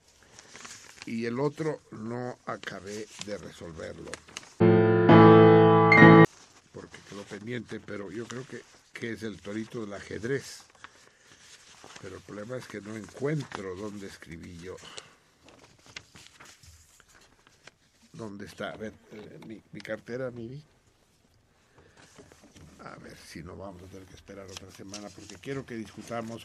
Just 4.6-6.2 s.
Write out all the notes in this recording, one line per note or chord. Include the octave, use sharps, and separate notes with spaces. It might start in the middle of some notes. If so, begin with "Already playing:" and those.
Already playing: A2 F3
A2 E3
C7
A2 E3 A#6